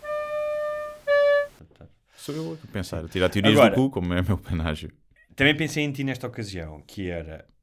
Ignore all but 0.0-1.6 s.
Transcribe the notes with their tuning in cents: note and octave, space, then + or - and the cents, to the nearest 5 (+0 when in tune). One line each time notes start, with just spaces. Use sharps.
D5 +35
D5 -35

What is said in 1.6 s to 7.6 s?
pode estar. Sou eu a pensar, tirar teorias Agora- do cu, como é meu penágio. Também pensei em ti nesta ocasião, que era.